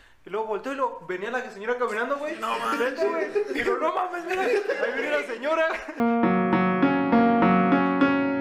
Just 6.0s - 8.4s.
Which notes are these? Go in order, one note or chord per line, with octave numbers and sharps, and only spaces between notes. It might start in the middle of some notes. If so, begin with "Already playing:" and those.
Already playing: A#3
F#3
F#3
C#4
A#3
F#3
C#4
C#4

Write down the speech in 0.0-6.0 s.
Y luego volteó y lo venía la señora caminando, güey. No mames, güey. Y no mames, mira, ahí viene la señora.